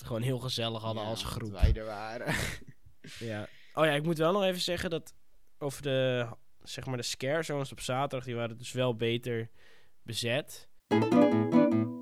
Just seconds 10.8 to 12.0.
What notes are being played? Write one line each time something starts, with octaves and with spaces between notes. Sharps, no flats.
A2 G#4
A4
F3 B3 D4 F4
G#4
A2
E3 B3 D4
A2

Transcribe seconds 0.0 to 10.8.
gewoon heel gezellig hadden Ja, als groep. wij er waren. Ja. Oh ja, ik moet wel nog even zeggen dat over de, zeg maar de scare zones op zaterdag, die waren dus wel beter bezet.